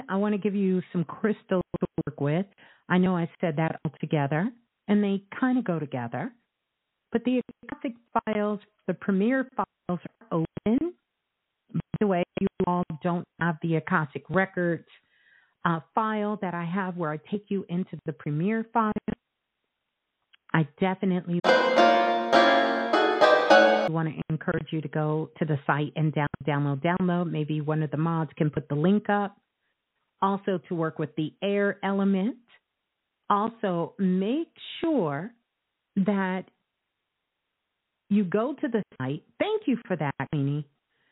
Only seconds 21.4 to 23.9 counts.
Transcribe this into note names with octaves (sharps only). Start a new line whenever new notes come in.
A#3 C4 F#4 B4 C5
A#3 F4 C#5
A#3 C#4 E4 F4 G4
F#4 G#4 A4
G4 B4 C5 D#5 G#5
A3 C#5 F#5 G#5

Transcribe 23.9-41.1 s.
want to encourage you to go to the site and down, download, download. Maybe one of the mods can put the link up. Also to work with the air element. Also make sure that you go to the site. Thank you for that, Queenie.